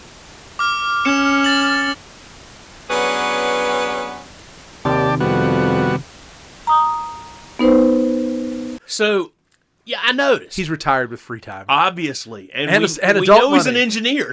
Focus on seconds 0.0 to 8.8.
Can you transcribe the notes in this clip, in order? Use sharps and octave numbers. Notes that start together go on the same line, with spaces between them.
D6 F6
C#4 C#7 E7
A6 F#7
F#3 B3 C#4 D4 G#4 B4
D#2 C3 D#3 G4 D5 A5
F2 G3 B3 F#4
A#5 D#6
B3 D#4 B4 C5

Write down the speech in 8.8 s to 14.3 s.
So, yeah, I noticed. He's retired with free time. obviously, and, And we, a- and we know he's an engineer.